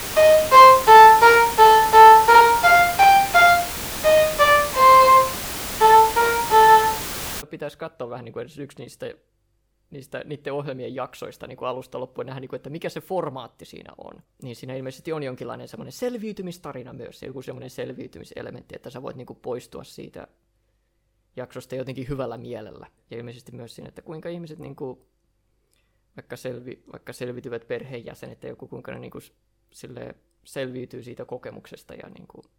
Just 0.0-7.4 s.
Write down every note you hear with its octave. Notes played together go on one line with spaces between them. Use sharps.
D#5
C5
A4
A#4
A4
A4
A#4
F5
G5
F5
D#5
D5
C5
A4
A#4
A4